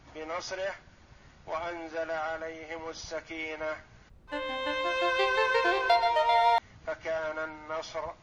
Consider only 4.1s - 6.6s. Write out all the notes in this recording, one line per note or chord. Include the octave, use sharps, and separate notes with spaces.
D4 C5
C4
D4
F4
F4
G4
A4
A#4
F4
G4
A#4 F5
F5
D#5
F5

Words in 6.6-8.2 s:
فكان النصر